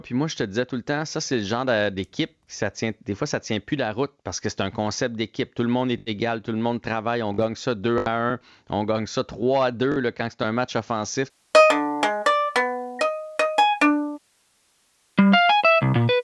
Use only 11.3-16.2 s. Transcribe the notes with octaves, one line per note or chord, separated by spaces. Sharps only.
D#5
D3
G#3
D5
B3
D#5
D#5
G#5
D4
G3
F5
G#5
E5
C2
A#2
B4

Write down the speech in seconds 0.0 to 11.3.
Puis moi, je te disais tout le temps, ça, c'est le genre d'équipe ça tient. Des fois, ça tient plus la route parce que c'est un concept d'équipe. Tout le monde est égal, tout le monde travaille. On gagne ça 2 à 1, on gagne ça 3 à 2 là, quand c'est un match offensif.